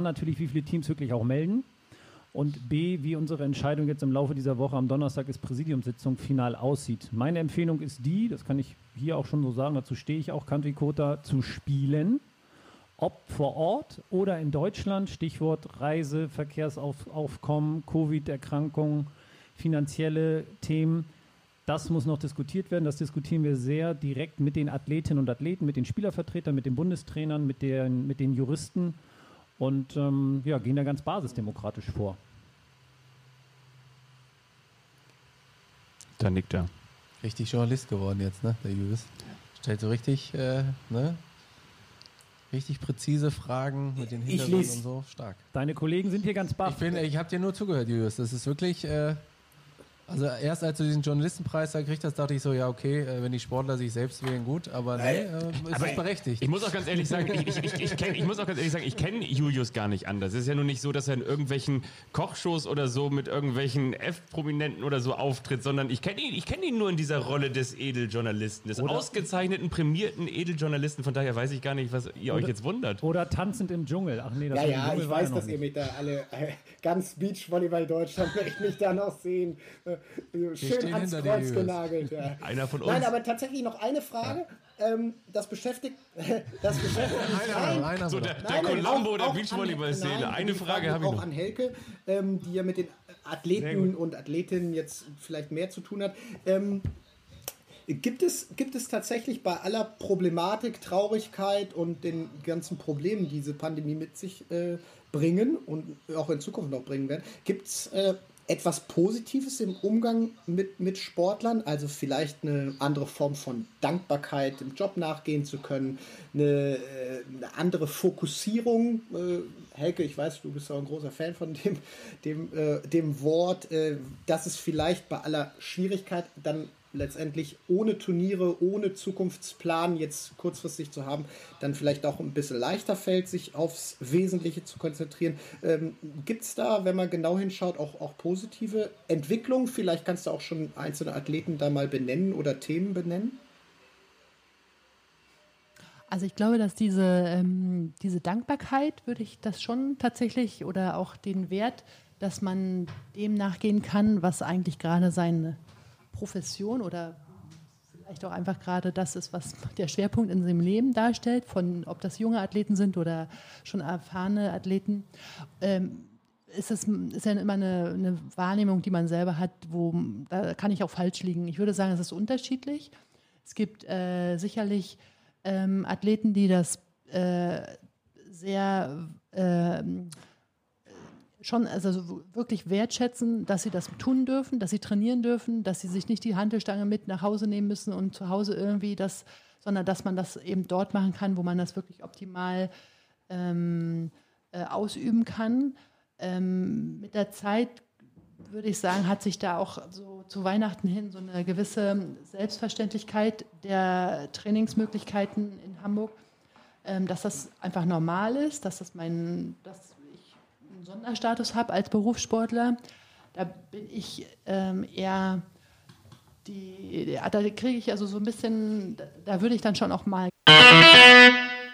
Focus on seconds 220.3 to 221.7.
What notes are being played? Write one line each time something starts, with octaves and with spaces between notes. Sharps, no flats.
D#3
B3
E3
E4
B3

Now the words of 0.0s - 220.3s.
natürlich, wie viele Teams wirklich auch melden und b, wie unsere Entscheidung jetzt im Laufe dieser Woche am Donnerstag ist Präsidiumssitzung final aussieht. Meine Empfehlung ist die, das kann ich hier auch schon so sagen, dazu stehe ich auch, Country Quota zu spielen ob vor Ort oder in Deutschland, Stichwort Reise, Verkehrsaufkommen, Covid-Erkrankungen, finanzielle Themen. Das muss noch diskutiert werden. Das diskutieren wir sehr direkt mit den Athletinnen und Athleten, mit den Spielervertretern, mit den Bundestrainern, mit den, mit den Juristen und ähm, ja, gehen da ganz basisdemokratisch vor. Da nickt er. Richtig Journalist geworden jetzt, ne, der Jurist. Stellt so richtig, äh, ne, Richtig präzise Fragen mit den Hintergründen und so. Stark. Deine Kollegen sind hier ganz baff. Ich, bin, ich habe dir nur zugehört, Julius. Das ist wirklich, äh, also erst als du diesen Journalistenpreis da gekriegt hast, dachte ich so, ja okay, äh, wenn die Sportler sich selbst wählen, gut, aber nee, äh, ist aber berechtigt. Ich muss auch ganz ehrlich sagen, ich, ich, ich, kenn, ich muss auch ganz ehrlich sagen, ich kenne Julius gar nicht anders. Es ist ja nur nicht so, dass er in irgendwelchen Kochshows oder so mit irgendwelchen F-Prominenten oder so auftritt, sondern ich kenne ihn, ich kenne ihn nur in dieser Rolle des Edeljournalisten, des oder ausgezeichnten, prämierten Edeljournalisten. Von daher weiß ich gar nicht, was ihr oder, euch jetzt wundert. Oder tanzend im Dschungel. Ach nee, das ja, ja, ich weiß, dass ihr mich da alle äh, ganz Beachvolleyball Deutschland möchte mich da noch sehen. Äh, schön ans Kreuz genagelt. Ja. Einer von uns. Nein, aber tatsächlich noch eine Frage. Ja. Ähm, das beschäftigt, das beschäftigt einer, einer, so der, der Colombo der Beachvolleyball-Szene. Eine Frage habe ich noch. Auch an Helke, ähm, die ja mit den Athleten und Athletinnen jetzt vielleicht mehr zu tun hat. Ähm, Gibt es, gibt es tatsächlich bei aller Problematik, Traurigkeit und den ganzen Problemen, die diese Pandemie mit sich äh, bringen und auch in Zukunft noch bringen werden, gibt es äh, etwas Positives im Umgang mit, mit Sportlern, also vielleicht eine andere Form von Dankbarkeit im Job nachgehen zu können, eine, äh, eine andere Fokussierung. Äh, Helke, ich weiß, du bist auch ein großer Fan von dem, dem, äh, dem Wort, dass es vielleicht bei aller Schwierigkeit dann letztendlich ohne Turniere, ohne Zukunftsplan jetzt kurzfristig zu haben, dann vielleicht auch ein bisschen leichter fällt, sich aufs Wesentliche zu konzentrieren. Ähm, Gibt es da, wenn man genau hinschaut, auch, auch positive Entwicklungen? Vielleicht kannst du auch schon einzelne Athleten da mal benennen oder Themen benennen? Also ich glaube, dass diese, ähm, diese Dankbarkeit, würde ich das schon tatsächlich oder auch den Wert, dass man dem nachgehen kann, was eigentlich gerade seine Profession oder vielleicht auch einfach gerade das ist, was der Schwerpunkt in seinem Leben darstellt, von ob das junge Athleten sind oder schon erfahrene Athleten. Ähm, ist es ist ja immer eine, eine, Wahrnehmung, die man selber hat, wo da kann ich auch falsch liegen. Ich würde sagen, es ist unterschiedlich. Es gibt äh, sicherlich ähm, Athleten, die das äh, sehr äh, schon also wirklich wertschätzen, dass sie das tun dürfen, dass sie trainieren dürfen, dass sie sich nicht die Handelstange mit nach Hause nehmen müssen und zu Hause irgendwie das, sondern dass man das eben dort machen kann, wo man das wirklich optimal ähm, äh, ausüben kann. Ähm, mit der Zeit würde ich sagen, hat sich da auch so zu Weihnachten hin so eine gewisse Selbstverständlichkeit der Trainingsmöglichkeiten in Hamburg, ähm, dass das einfach normal ist, dass das mein, dass Sonderstatus habe als Berufssportler, da bin ich ähm, eher die, da kriege ich also so ein bisschen, da würde ich dann schon auch mal